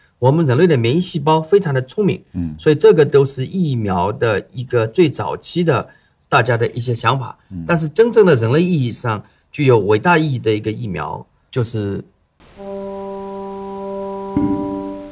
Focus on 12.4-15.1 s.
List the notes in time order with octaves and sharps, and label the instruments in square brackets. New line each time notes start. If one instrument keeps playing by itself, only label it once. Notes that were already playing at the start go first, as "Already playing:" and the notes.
[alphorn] G3
[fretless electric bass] D4